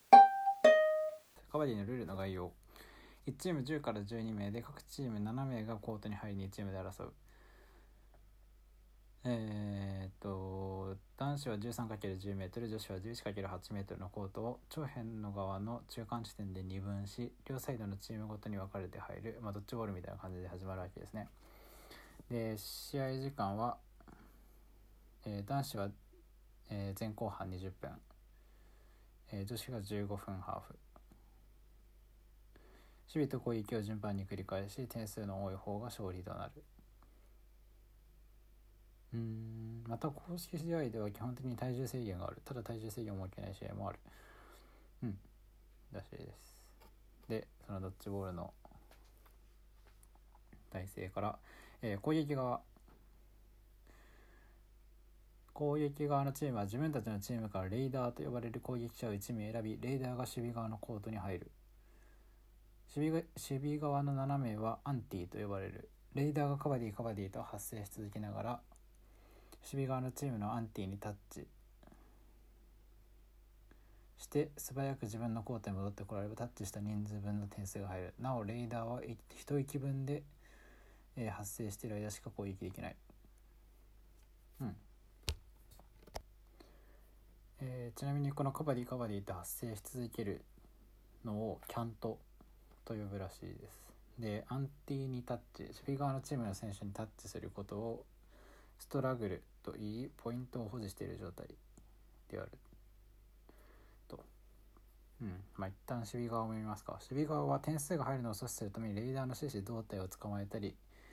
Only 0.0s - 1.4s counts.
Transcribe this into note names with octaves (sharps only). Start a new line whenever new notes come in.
G5
D#5